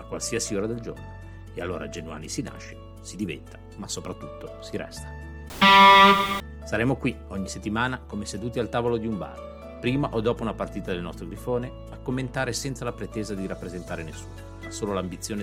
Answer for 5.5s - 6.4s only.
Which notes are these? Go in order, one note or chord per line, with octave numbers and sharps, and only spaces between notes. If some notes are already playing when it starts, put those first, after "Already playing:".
G3